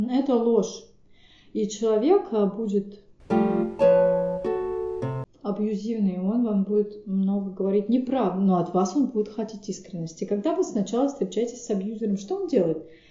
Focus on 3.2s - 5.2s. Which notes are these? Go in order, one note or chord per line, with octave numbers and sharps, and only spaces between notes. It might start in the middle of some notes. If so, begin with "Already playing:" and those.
F3 G3 A3 F4 G4
F3 B4 C#5 A5
F#4 A4
C3